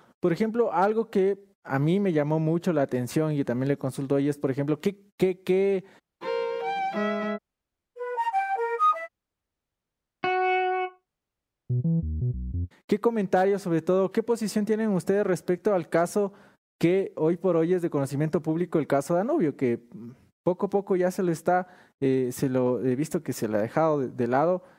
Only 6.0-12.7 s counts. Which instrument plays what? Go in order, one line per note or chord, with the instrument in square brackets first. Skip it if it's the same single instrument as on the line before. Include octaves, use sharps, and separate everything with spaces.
[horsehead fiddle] A#4 C5
G5
G#3 E5
[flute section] B4
A#5
G5
A#4
D#6
E5
[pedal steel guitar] F#4
[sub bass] B2
E3
D#2
B2
B1
F2